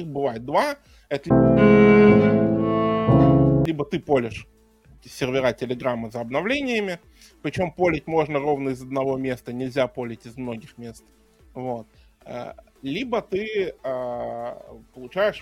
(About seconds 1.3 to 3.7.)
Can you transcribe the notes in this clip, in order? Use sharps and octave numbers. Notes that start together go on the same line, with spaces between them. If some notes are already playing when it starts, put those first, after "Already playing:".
Already playing: C2 C3 E3 A3 C4
G#3
A2 E3 C4
A3
C#2 C#3 E3 C4